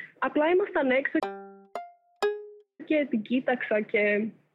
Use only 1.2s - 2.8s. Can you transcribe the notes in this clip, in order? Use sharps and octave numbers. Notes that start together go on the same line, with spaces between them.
G3
F5
G#4